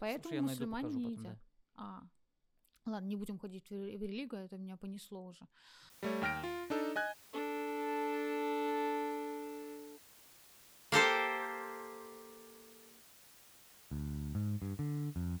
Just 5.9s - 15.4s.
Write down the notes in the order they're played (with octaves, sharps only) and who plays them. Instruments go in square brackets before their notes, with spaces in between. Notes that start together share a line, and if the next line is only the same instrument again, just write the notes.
[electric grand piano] G3 A3 C#5
D#2 G5 F6 A#6 D7
F4
D4 D#4 A4
D#5 G#5 F#6 G#6
[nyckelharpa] D4 A4
[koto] A#3 G4 A4 C5
[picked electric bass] D2
G#2
G2
D3
F2